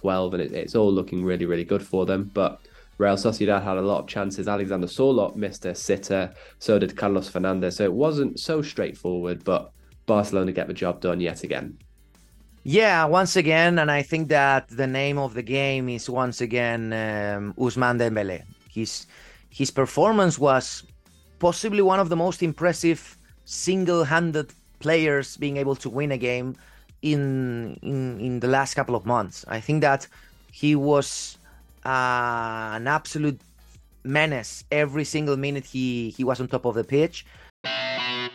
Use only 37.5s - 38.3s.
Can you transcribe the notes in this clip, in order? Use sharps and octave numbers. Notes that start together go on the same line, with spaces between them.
E5 G5
F#4 B5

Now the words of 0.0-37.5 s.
12, and it, it's all looking really, really good for them. But Real Sociedad had a lot of chances. Alexander Sorloth missed a sitter, so did Carlos Fernandez. So it wasn't so straightforward, but Barcelona get the job done yet again. Yeah, once again, and I think that the name of the game is once again um, Ousmane Dembele. His his performance was possibly one of the most impressive single-handed players being able to win a game in in in the last couple of months. I think that he was uh, an absolute menace every single minute he he was on top of the pitch.